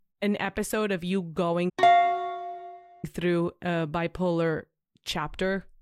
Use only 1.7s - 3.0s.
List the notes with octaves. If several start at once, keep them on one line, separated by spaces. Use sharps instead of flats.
F#4 F5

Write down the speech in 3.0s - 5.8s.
through a bipolar chapter